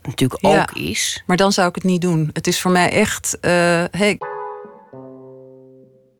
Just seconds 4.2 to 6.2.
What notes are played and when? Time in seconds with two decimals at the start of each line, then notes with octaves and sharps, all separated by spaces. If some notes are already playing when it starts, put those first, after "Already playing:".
4.21 G#4 B4 C#5 A5
4.93 C3